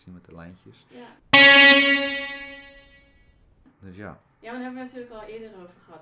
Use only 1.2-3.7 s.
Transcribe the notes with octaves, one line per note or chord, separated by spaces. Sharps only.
C#4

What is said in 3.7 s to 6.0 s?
Dus ja, Ja, maar daar hebben we het natuurlijk al eerder over gehad.